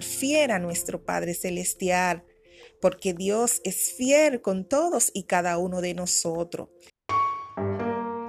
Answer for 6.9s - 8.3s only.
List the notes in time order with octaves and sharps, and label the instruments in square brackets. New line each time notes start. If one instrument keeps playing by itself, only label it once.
[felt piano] C#6
G2
A#3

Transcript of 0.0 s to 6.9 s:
fiel a nuestro Padre Celestial, porque Dios es fiel con todos y cada uno de nosotros.